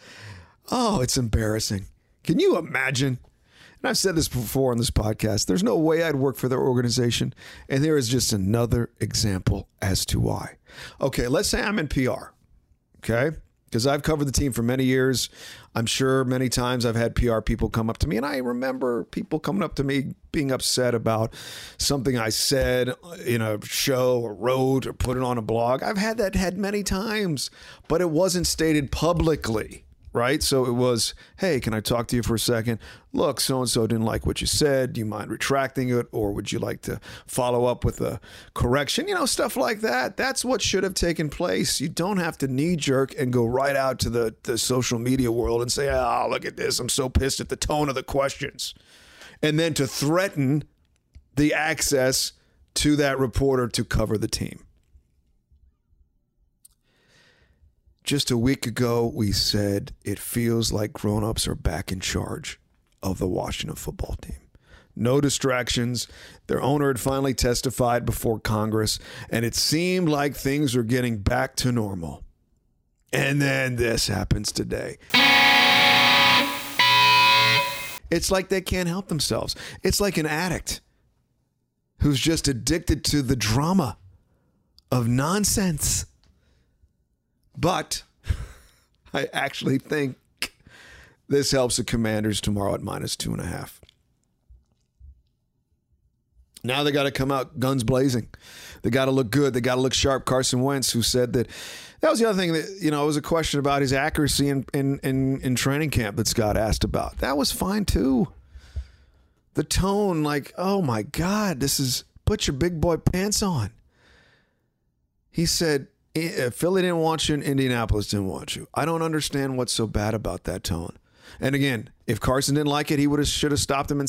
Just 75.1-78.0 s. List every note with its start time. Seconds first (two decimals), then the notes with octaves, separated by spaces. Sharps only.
75.15 B3 C#4
76.80 C#5 B5